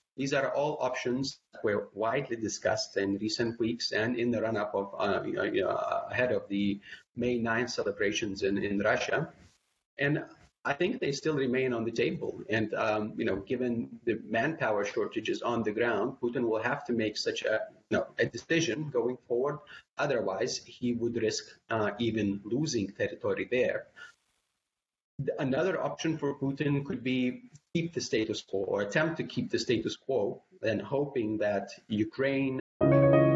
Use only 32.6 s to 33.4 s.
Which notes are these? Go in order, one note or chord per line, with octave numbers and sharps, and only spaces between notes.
C#2 C#3 E3 D#5
C#5
C#5
C#3 E3 D#5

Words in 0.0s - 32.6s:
these are all options that were widely discussed in recent weeks and in the run-up of uh, ahead of the May 9th celebrations in, in Russia. And I think they still remain on the table. And um, you know, given the manpower shortages on the ground, Putin will have to make such a you know, a decision going forward. Otherwise, he would risk uh, even losing territory there. Another option for Putin could be keep the status quo or attempt to keep the status quo and hoping that Ukraine